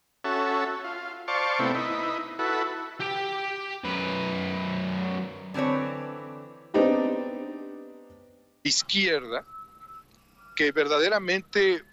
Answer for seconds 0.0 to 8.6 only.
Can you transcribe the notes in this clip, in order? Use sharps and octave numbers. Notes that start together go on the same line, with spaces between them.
C#4 F#4 A4 E5
F4
C5 D5 F5 A5 C#6
C3 A3 B3 C4 E4
D#4 E4 B4
E4 F#4 A4 B4
G4 G5
F#2 B4
D3 E3 C4 B4 C#5
B3 C4 D4 D#4 G4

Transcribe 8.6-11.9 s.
izquierda que verdaderamente